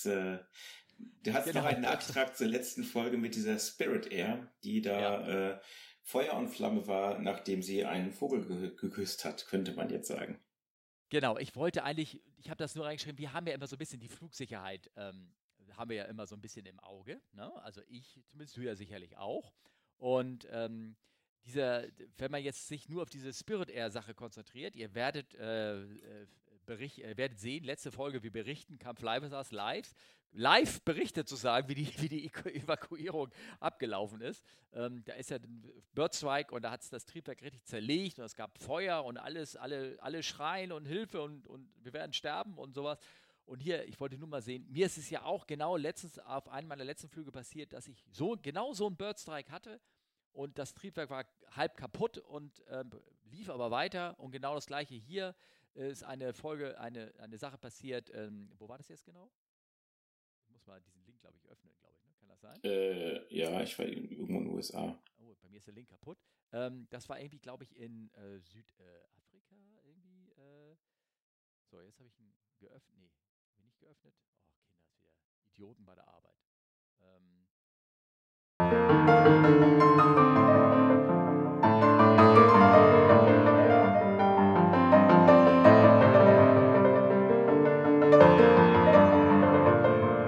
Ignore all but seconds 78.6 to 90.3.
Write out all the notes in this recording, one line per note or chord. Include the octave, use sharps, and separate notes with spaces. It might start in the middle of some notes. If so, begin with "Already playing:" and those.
Already playing: F2 D#5
A#3
D#3
D#3 F5
D#3
D3
D3
D3 C6
D3 D#6
C4 D6
A2 C6
D#5
A2 D5
C4
D3 C5
F3
D3
D3
A2 A5
D4 C6
A2 D6
A2 D#6
A#3 D6
C6
G2
F5
D3 D#5
A#3
A2 D5
D4 C5
D4 D5
D#5
A#3
F5
G2 F5
D#5
G3
G3 G5
G2
F3
C4
G2 D#5
F3
C4 D5
C4
A2 D#5
A2 D5
C3 C5
D5
G3
D#5
C3 D#5
C3 D5
G3 D5
C5
G3 D5
G3
A#3
D3
D4
D3
D3
D5
F2 C5
A#3
F2
F2
D#5
G2 D5
D3
G2
C5
D3
C5
A#2 D5
A3 C5
A#2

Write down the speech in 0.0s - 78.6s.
äh, du hast genau. noch einen Abstrakt zur letzten Folge mit dieser Spirit Air, die da ja. äh, Feuer und Flamme war, nachdem sie einen Vogel ge geküsst hat, könnte man jetzt sagen. Genau, ich wollte eigentlich, ich habe das nur reingeschrieben, wir haben ja immer so ein bisschen die Flugsicherheit, ähm, haben wir ja immer so ein bisschen im Auge. Ne? Also ich, zumindest du ja sicherlich auch. Und ähm, dieser, wenn man jetzt sich nur auf diese Spirit Air Sache konzentriert, ihr werdet äh, äh Bericht, äh, werdet sehen, letzte Folge, wir berichten, kam Flyvesars live, live berichtet zu sagen, wie die, wie die Evakuierung abgelaufen ist. Ähm, da ist ja ein Birdstrike und da hat es das Triebwerk richtig zerlegt und es gab Feuer und alles, alle, alle schreien und Hilfe und, und wir werden sterben und sowas. Und hier, ich wollte nur mal sehen, mir ist es ja auch genau letztens auf einem meiner letzten Flüge passiert, dass ich so genau so einen Birdstrike hatte und das Triebwerk war halb kaputt und äh, lief aber weiter und genau das gleiche hier ist eine Folge, eine, eine Sache passiert. Ähm, wo war das jetzt genau? Ich muss mal diesen Link, glaube ich, öffnen, glaube ich. Ne? Kann das sein? Äh, ja, ich war irgendwo in den USA. Oh, bei mir ist der Link kaputt. Ähm, das war irgendwie, glaube ich, in äh, Südafrika irgendwie. Äh so, jetzt habe ich ihn geöffnet. Nee, habe ich nicht geöffnet. Oh, Kinder, ist wieder Idioten bei der Arbeit. Ähm,